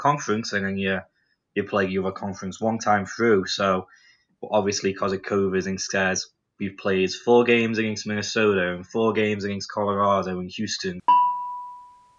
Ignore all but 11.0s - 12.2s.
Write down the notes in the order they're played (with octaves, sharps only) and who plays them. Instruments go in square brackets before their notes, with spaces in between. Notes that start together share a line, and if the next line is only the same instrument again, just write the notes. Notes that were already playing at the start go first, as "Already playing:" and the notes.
[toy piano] B5